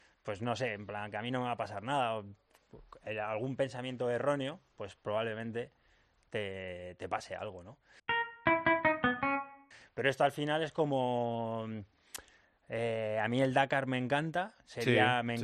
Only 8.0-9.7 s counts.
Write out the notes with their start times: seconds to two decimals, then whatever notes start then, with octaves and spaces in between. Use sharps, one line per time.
8.09 A#4
8.47 E4
8.66 E4
8.85 D#4
9.04 B3
9.23 C#4